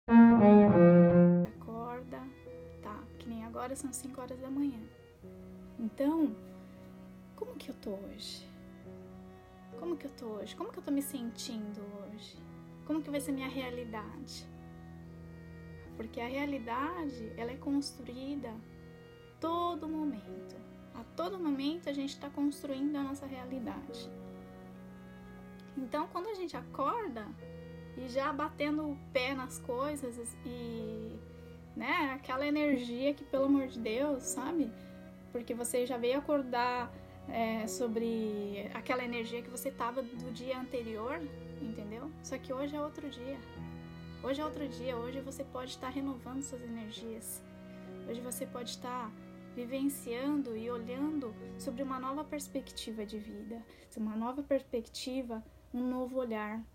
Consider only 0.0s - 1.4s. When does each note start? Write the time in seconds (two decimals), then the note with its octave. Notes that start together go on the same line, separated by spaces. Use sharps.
0.09 A#3
0.40 G#3
0.72 F3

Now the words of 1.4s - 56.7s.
acorda, tá, que nem agora são 5 horas da manhã. Então, como que eu tô hoje? Como que eu tô hoje? Como que eu tô me sentindo hoje? Como que vai ser minha realidade? Porque a realidade, ela é construída todo momento. A todo momento a gente está construindo a nossa realidade. Então, quando a gente acorda e já batendo o pé nas coisas e, né, aquela energia que, pelo amor de Deus, sabe? Porque você já veio acordar é, sobre aquela energia que você tava do dia anterior, entendeu? Só que hoje é outro dia. Hoje é outro dia, hoje você pode estar renovando suas energias. Hoje você pode estar vivenciando e olhando sobre uma nova perspectiva de vida, uma nova perspectiva, um novo olhar